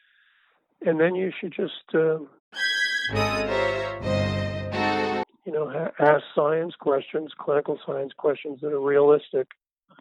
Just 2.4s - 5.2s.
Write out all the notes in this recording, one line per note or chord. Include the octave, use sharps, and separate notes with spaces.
G6 G#6 B6
G#1 C#3 G#3 A4 D#6
F4 G4 C5 C#5 E5 A#5
G1 C2 C5 D#5
G#3 C4 D#4 F#4 A4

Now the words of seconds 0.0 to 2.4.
And then you should just uh,